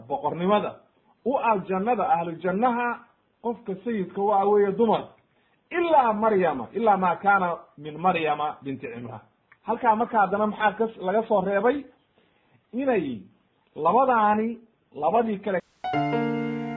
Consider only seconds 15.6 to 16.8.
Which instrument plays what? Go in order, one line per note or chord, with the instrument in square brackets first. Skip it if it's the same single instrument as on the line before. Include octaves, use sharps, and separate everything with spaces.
[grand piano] F#5
D3 F5
A#3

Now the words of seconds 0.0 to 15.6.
boqornimada u ah jannada ahlu jannaha qofka sayidka waa weeye dumar. Ilaa maryama ilaa ma kana min maryama binti cimran halkaa marka haddana maxaa ka laga soo reebay? Inay labadaani labadii kale